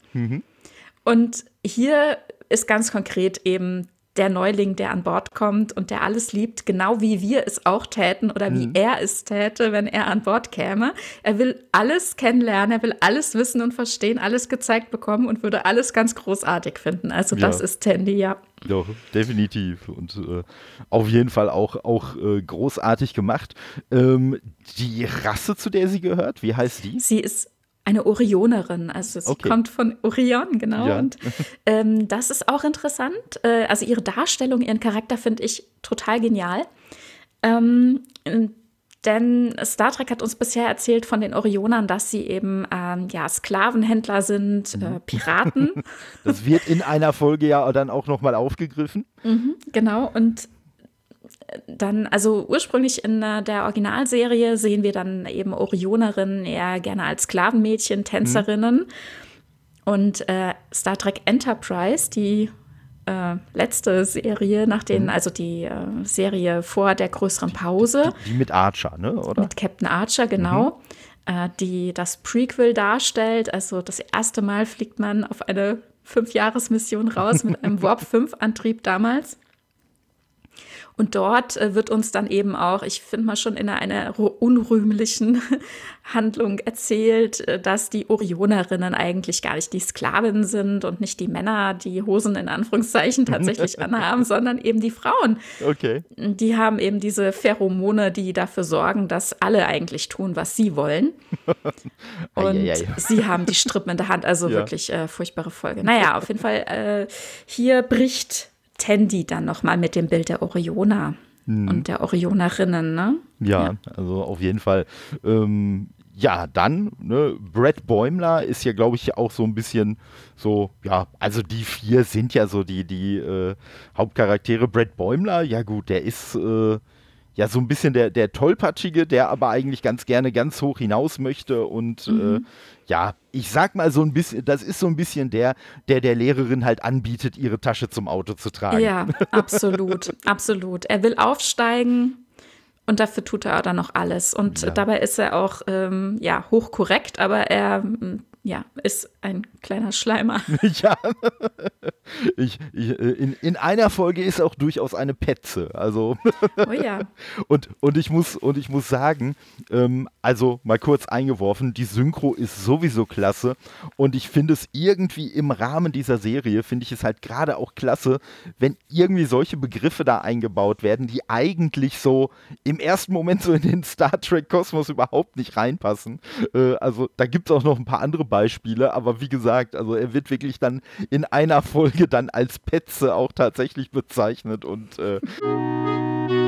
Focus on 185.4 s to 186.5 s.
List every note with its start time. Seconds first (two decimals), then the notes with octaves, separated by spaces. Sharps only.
185.41 B2 B3 D#4 G#4
185.84 G#4
186.27 B2 B3 D#4 F#4